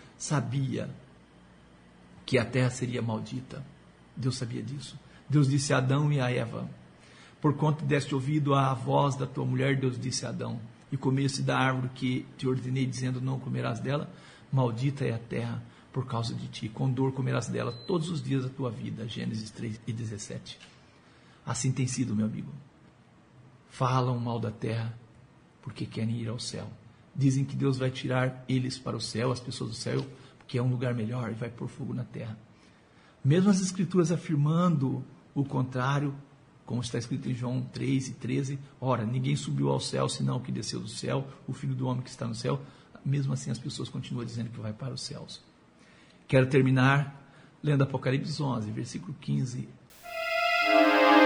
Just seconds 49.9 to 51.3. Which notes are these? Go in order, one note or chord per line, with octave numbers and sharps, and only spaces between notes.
E5 F5 D#7
D4 D#4 G#4 C5